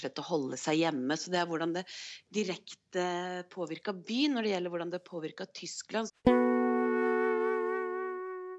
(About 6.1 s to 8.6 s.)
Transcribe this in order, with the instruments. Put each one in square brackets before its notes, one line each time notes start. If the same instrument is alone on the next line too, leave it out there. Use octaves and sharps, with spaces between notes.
[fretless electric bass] B3 [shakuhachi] F#4 [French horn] A4